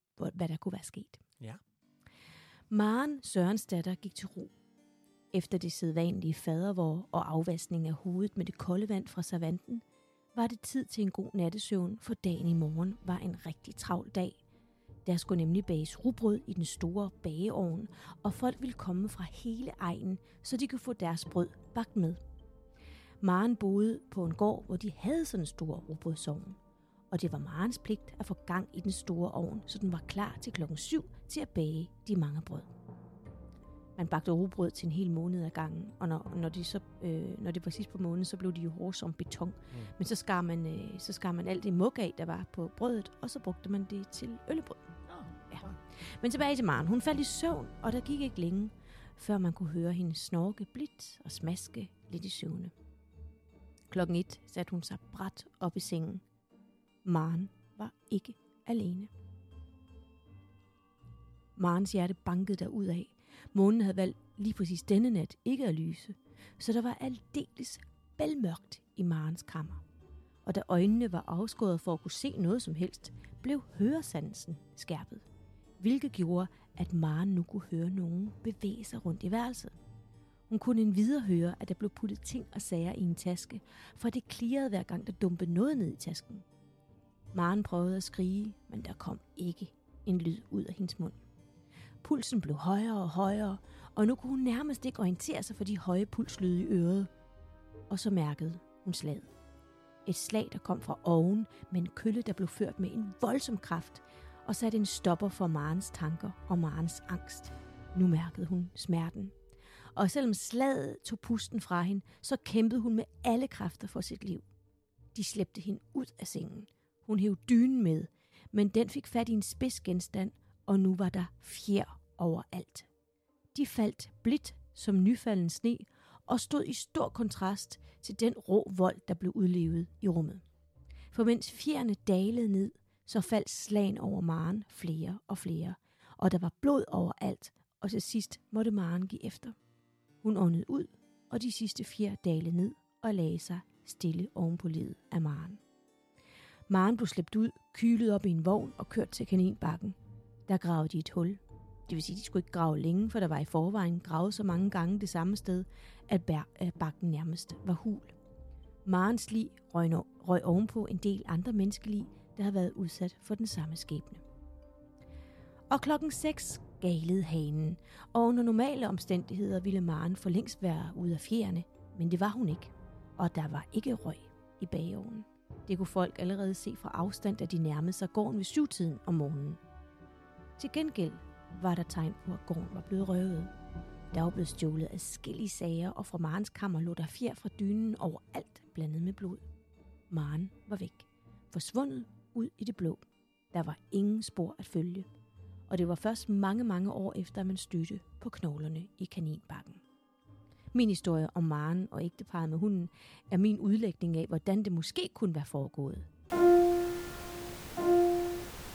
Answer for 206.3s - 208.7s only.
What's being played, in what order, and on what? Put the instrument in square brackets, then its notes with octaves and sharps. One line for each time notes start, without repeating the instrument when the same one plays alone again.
[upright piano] F4
F4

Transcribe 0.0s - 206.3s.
hvad der kunne være sket. Ja. Maren Sørens datter gik til ro. Efter det sædvanlige fadervor og afvaskning af hovedet med det kolde vand fra savanten, var det tid til en god nattesøvn, for dagen i morgen var en rigtig travl dag. Der skulle nemlig bages rugbrød i den store bageovn, og folk ville komme fra hele egnen, så de kunne få deres brød bagt med. Maren boede på en gård, hvor de havde sådan en stor rugbrødsovn. Og det var Marens pligt at få gang i den store ovn, så den var klar til klokken 7 til at bage de mange brød. Man bagte rugbrød til en hel måned ad gangen, og når, når, de så, øh, når det var sidst på måneden, så blev de jo hårde som beton. Mm. Men så skar, man, øh, så skar man alt det mug af, der var på brødet, og så brugte man det til øllebrød. Ja. Men tilbage til Maren. Hun faldt i søvn, og der gik ikke længe, før man kunne høre hende snorke blidt og smaske lidt i søvne. Klokken et satte hun sig bræt op i sengen. Maren var ikke alene. Marens hjerte bankede ud af. Månen havde valgt lige præcis denne nat ikke at lyse, så der var aldeles bælmørkt i Marens kammer. Og da øjnene var afskåret for at kunne se noget som helst, blev høresansen skærpet, hvilket gjorde, at Maren nu kunne høre nogen bevæge sig rundt i værelset. Hun kunne endvidere høre, at der blev puttet ting og sager i en taske, for det klirrede hver gang, der dumpede noget ned i tasken. Maren prøvede at skrige, men der kom ikke en lyd ud af hendes mund. Pulsen blev højere og højere, og nu kunne hun nærmest ikke orientere sig for de høje pulslyde i øret. Og så mærkede hun slaget. Et slag, der kom fra oven med en kølle, der blev ført med en voldsom kraft, og satte en stopper for Marens tanker og Marens angst. Nu mærkede hun smerten. Og selvom slaget tog pusten fra hende, så kæmpede hun med alle kræfter for sit liv. De slæbte hende ud af sengen. Hun hævde dynen med, men den fik fat i en spids genstand, og nu var der fjer overalt. De faldt blidt som nyfalden sne og stod i stor kontrast til den rå vold, der blev udlevet i rummet. For mens fjerne dalede ned, så faldt slagen over Maren flere og flere, og der var blod overalt, og til sidst måtte Maren give efter. Hun åndede ud, og de sidste fjer dalede ned og lagde sig stille oven på livet af Maren. Maren blev slæbt ud, kylet op i en vogn og kørt til kaninbakken. Der gravede de et hul. Det vil sige, at de skulle ikke grave længe, for der var i forvejen gravet så mange gange det samme sted, at bakken nærmest var hul. Marens lig røg, røg ovenpå en del andre menneskelig, der havde været udsat for den samme skæbne. Og klokken 6 galede hanen, og under normale omstændigheder ville Maren for længst være ude af fjerne, men det var hun ikke, og der var ikke røg i bageovnen. Det kunne folk allerede se fra afstand, da de nærmede sig gården ved syvtiden om morgenen. Til gengæld var der tegn på, at gården var blevet røvet. Der var blevet stjålet af skille sager, og fra Marens kammer lå der fjer fra dynen overalt blandet med blod. Maren var væk. Forsvundet ud i det blå. Der var ingen spor at følge. Og det var først mange, mange år efter, at man støtte på knoglerne i kaninbakken. Min historie om Maren og ægteparet med hunden er min udlægning af, hvordan det måske kunne være foregået.